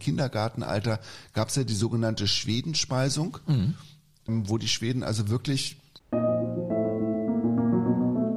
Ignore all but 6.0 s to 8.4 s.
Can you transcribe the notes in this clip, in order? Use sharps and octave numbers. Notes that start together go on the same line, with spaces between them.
A#2 D#5
F3
F3
F3
A2 E5
A2
A2
A2
A#3
A#2
A#3
F#3
B2
B2
A3